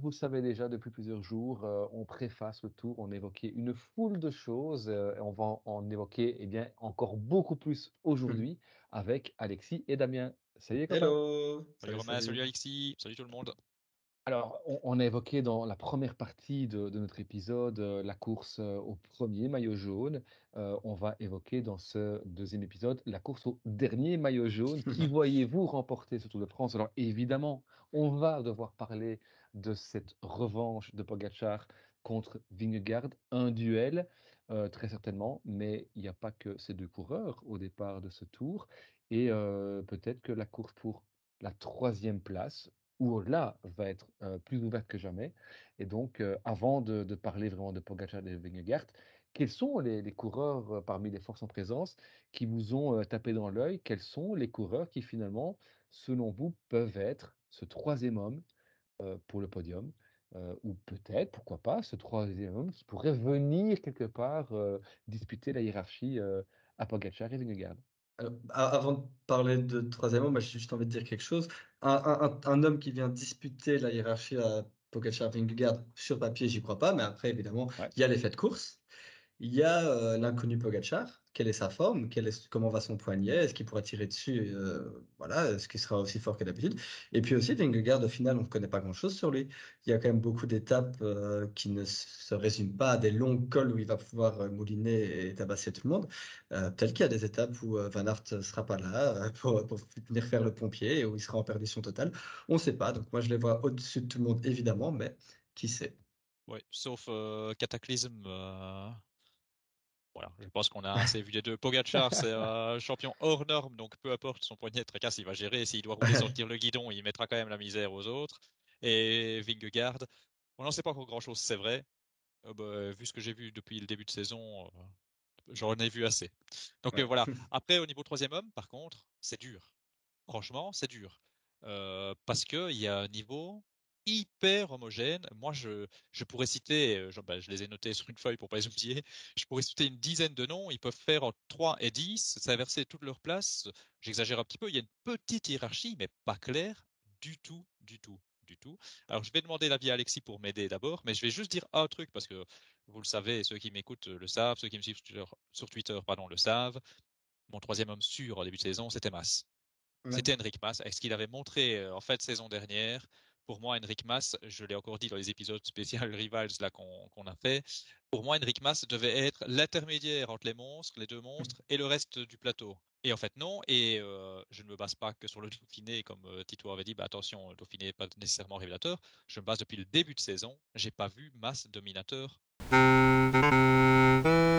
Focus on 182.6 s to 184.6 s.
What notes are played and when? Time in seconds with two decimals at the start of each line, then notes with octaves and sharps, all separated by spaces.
182.72 C3
183.34 C3
183.42 D3
183.51 C3
184.25 E3